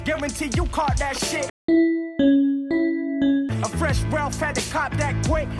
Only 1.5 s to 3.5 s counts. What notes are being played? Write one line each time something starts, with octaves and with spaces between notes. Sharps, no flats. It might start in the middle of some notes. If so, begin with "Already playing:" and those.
E4
C#4
E4
C#4